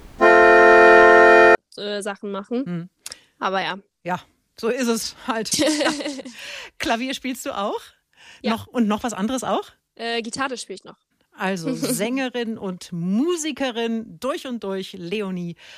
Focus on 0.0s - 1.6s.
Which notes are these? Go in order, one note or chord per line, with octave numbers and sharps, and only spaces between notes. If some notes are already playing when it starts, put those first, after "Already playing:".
A3 C4 F4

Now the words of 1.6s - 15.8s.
äh, Sachen machen. Mhm. Aber ja. Ja, so ist es halt. Klavier spielst du auch? Ja. Noch, und noch was anderes auch? Äh, Gitarre spiele ich noch. Also Sängerin und Musikerin durch und durch, Leonie,